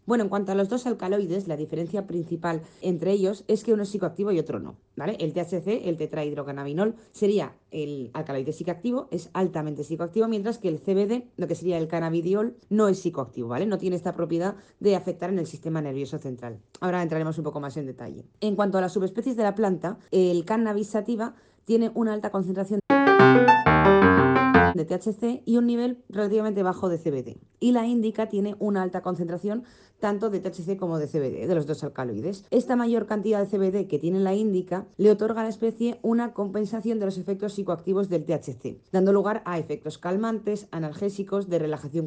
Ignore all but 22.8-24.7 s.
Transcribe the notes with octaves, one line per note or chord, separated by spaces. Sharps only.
C#4
G4
C3
B3
A5
D#2
G3
F#2
C3
C4
F2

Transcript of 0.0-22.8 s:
Bueno, en cuanto a los dos alcaloides, la diferencia principal entre ellos es que uno es psicoactivo y otro no. ¿vale? El THC, el tetrahidrocannabinol, sería el alcaloide psicoactivo, es altamente psicoactivo, mientras que el CBD, lo que sería el cannabidiol, no es psicoactivo, ¿vale? No tiene esta propiedad de afectar en el sistema nervioso central. Ahora entraremos un poco más en detalle. En cuanto a las subespecies de la planta, el cannabis sativa tiene una alta concentración